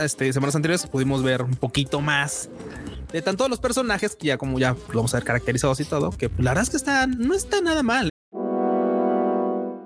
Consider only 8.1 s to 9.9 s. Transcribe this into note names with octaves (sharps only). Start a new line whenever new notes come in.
G3 G#3 A#3 B3 E4 F#4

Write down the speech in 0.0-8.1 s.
este, semanas anteriores pudimos ver un poquito más de tanto los personajes que ya como ya vamos a ver caracterizados y todo, que la verdad es que está, no está nada mal,